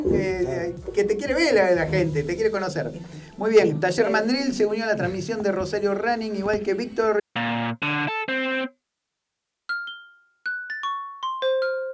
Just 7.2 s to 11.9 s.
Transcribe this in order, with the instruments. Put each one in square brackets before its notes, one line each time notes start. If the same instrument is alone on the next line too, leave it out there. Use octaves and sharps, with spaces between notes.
[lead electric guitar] A#2
D3
A4
C4
[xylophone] F6
G7
F#6
A6
C#6
C6
C5
F6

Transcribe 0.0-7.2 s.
que, que te quiere ver la, la gente, te quiere conocer. Muy bien, Taller Mandril se unió a la transmisión de Rosario Running, igual que Víctor